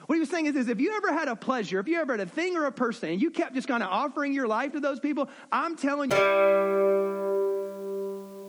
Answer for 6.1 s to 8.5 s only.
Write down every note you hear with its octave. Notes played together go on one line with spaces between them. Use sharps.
G3 E4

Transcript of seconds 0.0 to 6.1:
What he was saying is, is if you ever had a pleasure, if you ever had a thing or a person, and you kept just kind of offering your life to those people, I'm telling